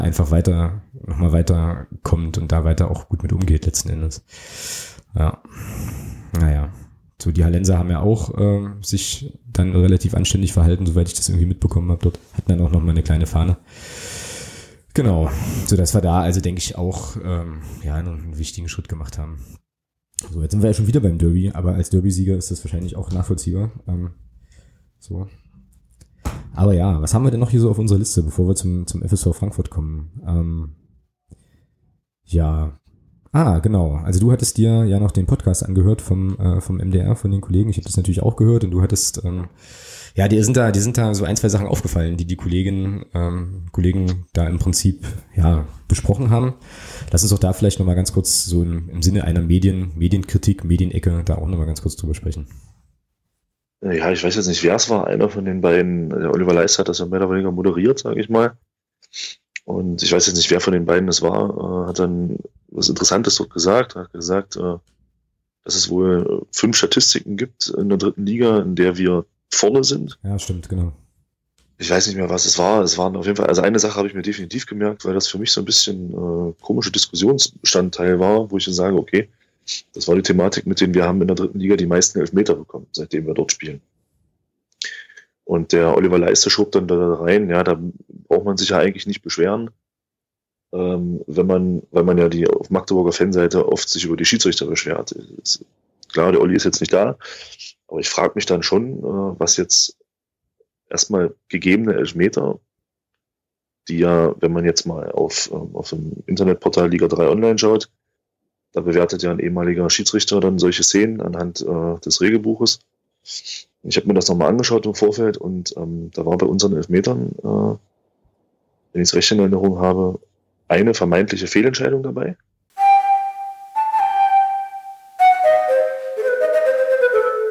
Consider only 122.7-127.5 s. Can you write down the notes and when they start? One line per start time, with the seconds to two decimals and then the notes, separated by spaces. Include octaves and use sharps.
122.78 G5
123.76 A5
123.92 A5
123.99 G5
125.20 F#5
125.44 D#5
125.68 C5
126.17 A4
126.23 C5
126.28 B4
126.40 D#5
126.53 D#5
126.65 C5
126.78 C5
126.89 C5
127.01 B4
127.13 A4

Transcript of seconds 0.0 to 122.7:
einfach weiter, nochmal weiter kommt und da weiter auch gut mit umgeht letzten Endes. Ja. Naja. So, die Hallenser haben ja auch äh, sich dann relativ anständig verhalten, soweit ich das irgendwie mitbekommen habe. Dort hatten dann auch noch mal eine kleine Fahne. Genau, so dass wir da also denke ich auch ähm, ja einen wichtigen Schritt gemacht haben. So, jetzt sind wir ja schon wieder beim Derby, aber als Derby-Sieger ist das wahrscheinlich auch nachvollziehbar. Ähm, so. Aber ja, was haben wir denn noch hier so auf unserer Liste, bevor wir zum, zum FSV Frankfurt kommen? Ähm, ja. Ah, genau. Also du hattest dir ja noch den Podcast angehört vom, äh, vom MDR, von den Kollegen. Ich habe das natürlich auch gehört und du hattest, ähm, ja, die sind da, die sind da so ein, zwei Sachen aufgefallen, die die Kolleginnen, ähm, Kollegen da im Prinzip, ja, besprochen haben. Lass uns doch da vielleicht nochmal ganz kurz so im, im Sinne einer Medien, Medienkritik, Medienecke da auch nochmal ganz kurz drüber sprechen. Ja, ich weiß jetzt nicht, wer es war. Einer von den beiden, der Oliver Leist hat das ja mehr oder weniger moderiert, sage ich mal. Und ich weiß jetzt nicht, wer von den beiden es war, äh, hat dann was Interessantes dort gesagt, hat gesagt, äh, dass es wohl fünf Statistiken gibt in der dritten Liga, in der wir vorne sind. Ja, stimmt, genau. Ich weiß nicht mehr, was es war. Es waren auf jeden Fall, also eine Sache habe ich mir definitiv gemerkt, weil das für mich so ein bisschen äh, komische Diskussionsstandteil war, wo ich dann sage, okay, das war die Thematik, mit denen wir haben in der dritten Liga die meisten Elfmeter bekommen, seitdem wir dort spielen. Und der Oliver Leiste schob dann da rein, ja, da braucht man sich ja eigentlich nicht beschweren, ähm, wenn man, weil man ja die auf Magdeburger Fanseite oft sich über die Schiedsrichter beschwert. Ist, klar, der Olli ist jetzt nicht da, aber ich frage mich dann schon, äh, was jetzt erstmal gegebene Elfmeter, die ja, wenn man jetzt mal auf, ähm, auf dem Internetportal Liga 3 Online schaut, da bewertet ja ein ehemaliger Schiedsrichter dann solche Szenen anhand äh, des Regelbuches. Ich habe mir das nochmal angeschaut im Vorfeld und ähm, da war bei unseren Elfmetern, äh, wenn ich es recht in Erinnerung habe, eine vermeintliche Fehlentscheidung dabei.